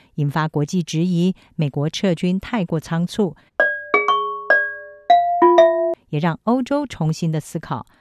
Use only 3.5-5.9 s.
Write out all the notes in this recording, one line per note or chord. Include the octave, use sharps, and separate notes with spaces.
D5
G#4
C#6
D5
F5
F4
E5